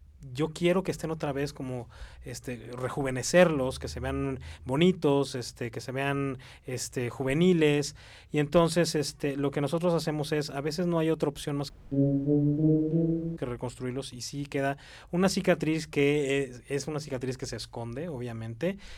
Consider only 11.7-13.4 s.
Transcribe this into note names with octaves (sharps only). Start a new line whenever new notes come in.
C#3
D3
D#3
E3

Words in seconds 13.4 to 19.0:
que reconstruirlos y sí queda una cicatriz que es, una cicatriz que se esconde, obviamente.